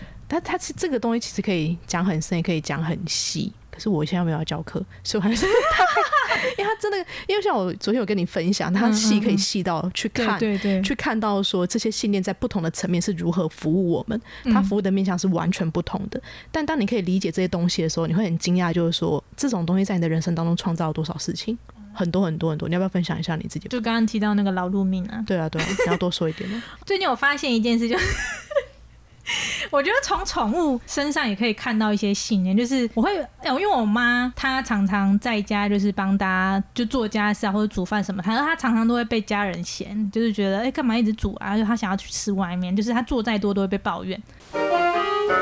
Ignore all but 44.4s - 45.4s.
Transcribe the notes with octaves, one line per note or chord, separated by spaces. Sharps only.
D#3 G3 A#4
F4
G4 G#4
D2 A2 F#3 D4 C#5